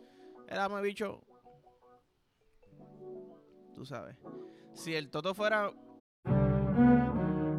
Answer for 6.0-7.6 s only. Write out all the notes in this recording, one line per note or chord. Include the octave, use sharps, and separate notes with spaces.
C2 D3 G3
D2 C#3 B3
D#3 F#3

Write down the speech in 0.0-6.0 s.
Era, bicho tú sabes. Si el Toto fuera